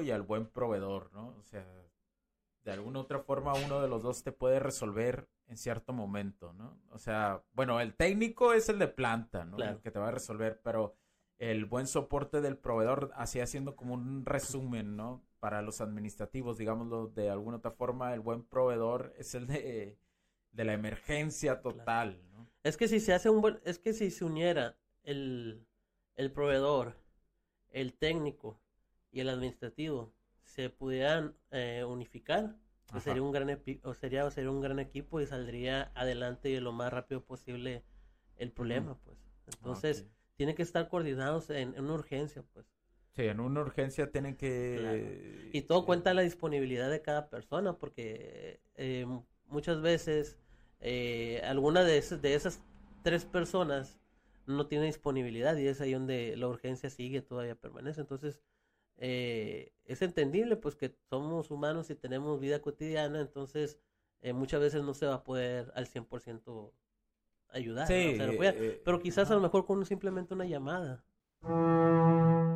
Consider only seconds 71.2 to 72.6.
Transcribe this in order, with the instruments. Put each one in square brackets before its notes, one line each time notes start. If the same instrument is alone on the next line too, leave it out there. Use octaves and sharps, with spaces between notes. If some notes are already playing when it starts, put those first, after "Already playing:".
[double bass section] E3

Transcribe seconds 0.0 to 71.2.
y al buen proveedor, ¿no? O sea, de alguna otra forma uno de los dos te puede resolver en cierto momento, ¿no? O sea, bueno, el técnico es el de planta, ¿no? Claro. El que te va a resolver, pero el buen soporte del proveedor, así haciendo como un resumen, ¿no? Para los administrativos, digámoslo de alguna otra forma, el buen proveedor es el de, de la emergencia total, ¿no? Es que si se hace un buen, es que si se uniera el, el proveedor, el técnico y el administrativo, se pudieran eh, unificar, pues sería un gran epi- o sería, sería un gran equipo y saldría adelante y lo más rápido posible el problema, pues. Entonces, Ok. tiene que estar coordinados en, en una urgencia, pues. Sí, en una urgencia tienen que... Y todo cuenta la disponibilidad de cada persona, porque eh, muchas veces eh, alguna de, esas, de esas tres personas no tiene disponibilidad y es ahí donde la urgencia sigue, todavía permanece. Entonces, eh, es entendible pues que somos humanos y tenemos vida cotidiana, entonces eh, muchas veces no se va a poder al 100% ayudar. Eh, pero quizás a lo mejor con simplemente una llamada.